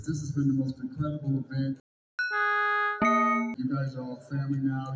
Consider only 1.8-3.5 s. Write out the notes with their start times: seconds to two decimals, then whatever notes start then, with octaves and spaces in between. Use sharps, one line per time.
2.19 F#6
2.33 G#4
3.02 A#3 D#5 C#7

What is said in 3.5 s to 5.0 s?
You guys are all family now.